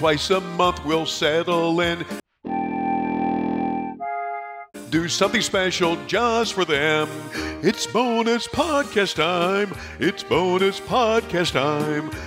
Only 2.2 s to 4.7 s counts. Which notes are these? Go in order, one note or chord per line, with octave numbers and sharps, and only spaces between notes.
E1 G5 A5
G#4 F5